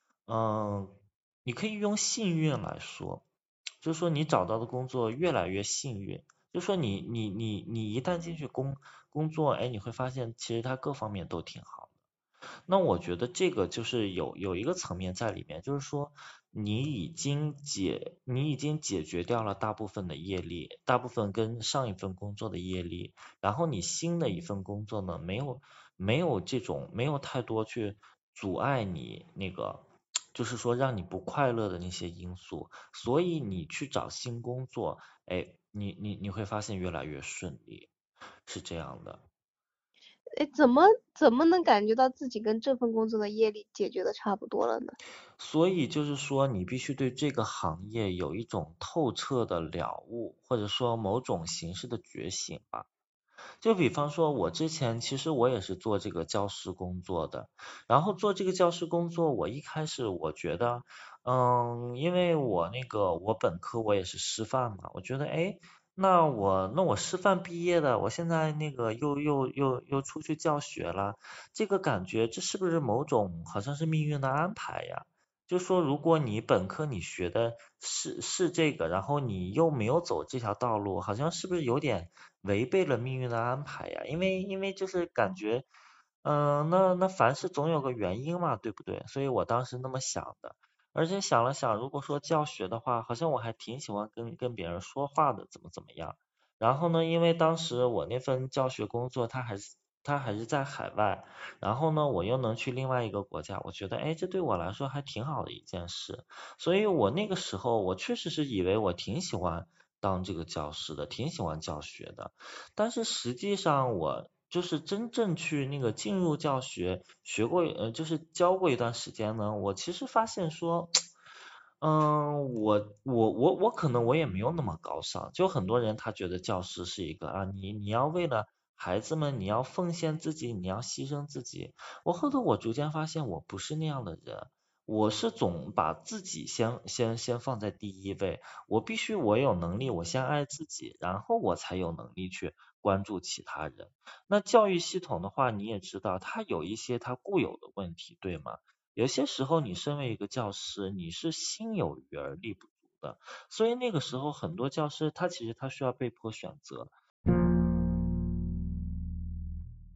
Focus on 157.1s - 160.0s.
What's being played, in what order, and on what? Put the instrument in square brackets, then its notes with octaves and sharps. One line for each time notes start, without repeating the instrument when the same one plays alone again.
[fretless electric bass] D#1 A#2 F3